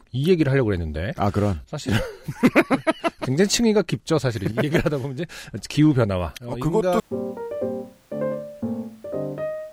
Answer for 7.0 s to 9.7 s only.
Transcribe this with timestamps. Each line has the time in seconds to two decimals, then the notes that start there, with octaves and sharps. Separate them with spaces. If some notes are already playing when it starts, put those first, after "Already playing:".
7.11 A#2 G3 C4
7.37 A#4
7.51 D5
7.61 A#2 G3 C4 C5
8.12 D3 A3 C4 D5
8.21 C5
8.31 D5
8.62 A#2 A3 C4
9.04 D5
9.12 D3 G3 C4 D#5
9.38 D#5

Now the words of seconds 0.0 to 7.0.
이 얘기를 하려고 그랬는데, 아 그런. 사실은, 굉장히 층위가 깊죠, 사실은. 이 얘기를 하다 보면 이제, 기후변화와. 어, 그것도